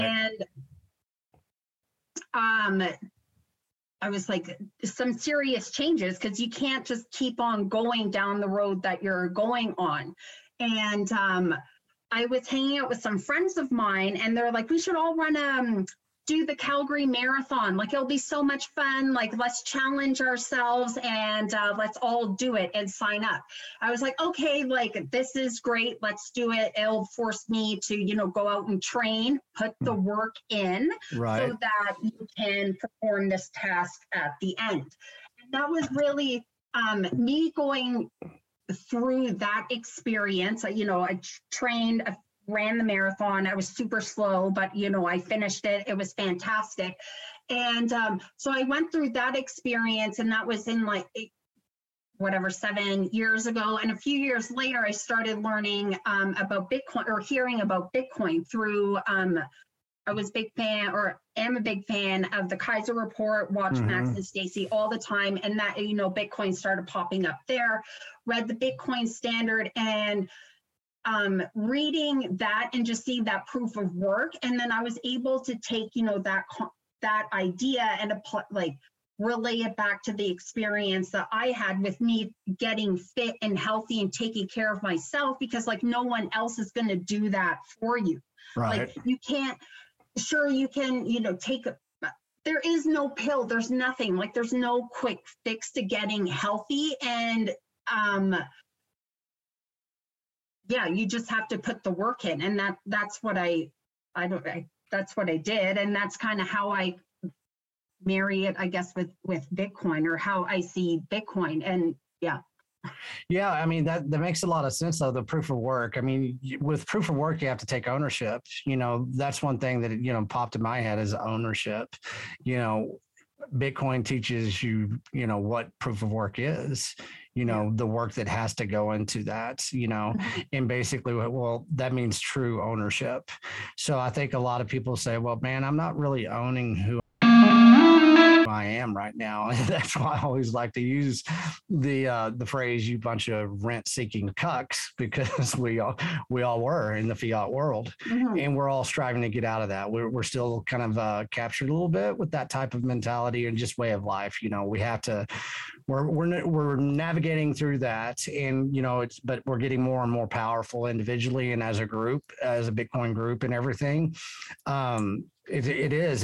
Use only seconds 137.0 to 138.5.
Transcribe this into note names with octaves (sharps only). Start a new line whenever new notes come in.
A#3
G#3
A#3
E4
D#4
E4